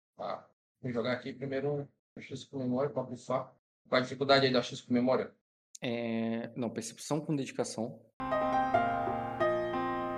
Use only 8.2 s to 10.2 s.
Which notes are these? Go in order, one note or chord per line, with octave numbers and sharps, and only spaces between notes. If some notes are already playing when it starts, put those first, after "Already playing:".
Already playing: C#2 C4
D#5
C4
G5
A#2 F5
A#2
F3 D#5
C4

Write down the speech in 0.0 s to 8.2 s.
Tá. Vou jogar aqui primeiro X com memória para bufar. Qual a dificuldade aí da X com memória? É, não, percepção com dedicação.